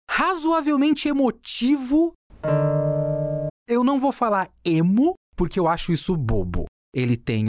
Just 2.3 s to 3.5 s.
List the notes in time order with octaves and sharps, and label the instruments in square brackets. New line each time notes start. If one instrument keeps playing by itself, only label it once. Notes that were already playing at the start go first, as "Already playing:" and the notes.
[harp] D3 D#3